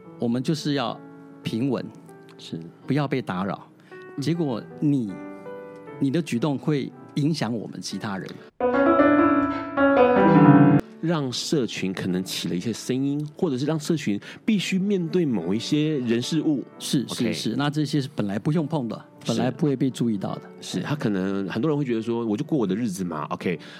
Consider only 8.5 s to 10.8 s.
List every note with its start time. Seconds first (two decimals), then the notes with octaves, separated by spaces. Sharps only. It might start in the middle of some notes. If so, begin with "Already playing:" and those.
8.60 B3
8.74 C#4
8.86 E4
8.99 D4
9.18 E4
9.77 C#4
9.97 B3
10.16 G3
10.25 E3
10.35 D3
10.45 C#3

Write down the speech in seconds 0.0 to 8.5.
我们就是要平稳，是不要被打扰。结果你你的举动会影响我们其他人。